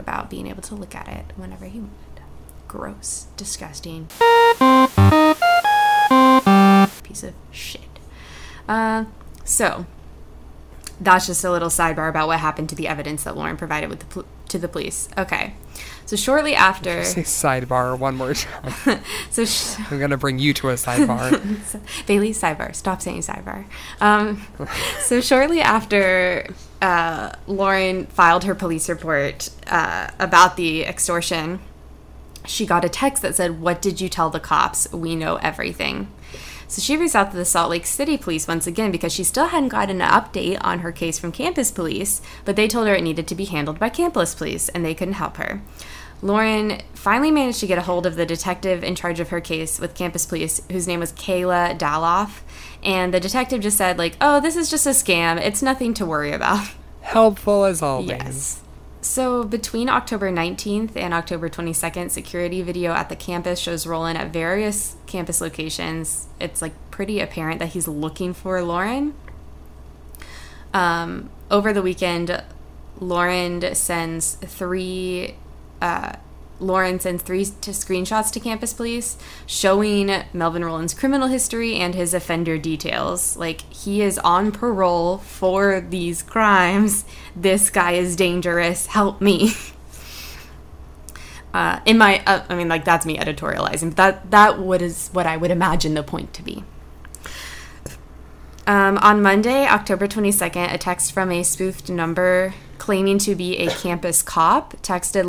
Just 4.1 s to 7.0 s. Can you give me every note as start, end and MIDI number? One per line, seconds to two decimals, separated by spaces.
4.21 4.52 70
4.61 4.85 60
4.98 5.09 43
5.11 5.32 63
5.42 5.59 77
5.65 6.07 80
6.11 6.39 60
6.46 6.85 55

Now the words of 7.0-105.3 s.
piece of shit. Uh, so, that's just a little sidebar about what happened to the evidence that Lauren provided with the pol- to the police. Okay. So shortly after, Say sidebar one more time. so sh- I'm gonna bring you to a sidebar. Bailey sidebar. Stop saying sidebar. Um, so shortly after uh, Lauren filed her police report uh, about the extortion, she got a text that said, "What did you tell the cops? We know everything." So she reached out to the Salt Lake City police once again because she still hadn't gotten an update on her case from campus police, but they told her it needed to be handled by campus police and they couldn't help her. Lauren finally managed to get a hold of the detective in charge of her case with campus police, whose name was Kayla Dallof. And the detective just said, like, oh, this is just a scam. It's nothing to worry about. Helpful as always. Yes. So between October 19th and October 22nd, security video at the campus shows Rowland at various campus locations. It's like pretty apparent that he's looking for Lauren. Um, over the weekend, Lauren sends three. Uh, Lauren sends three to screenshots to campus police showing Melvin Rowland's criminal history and his offender details. Like, he is on parole for these crimes. This guy is dangerous. Help me. Uh, in my, uh, I mean, like that's me editorializing. But that that is what I would imagine the point to be. Um, on Monday, October 22nd, a text from a spoofed number claiming to be a campus cop texted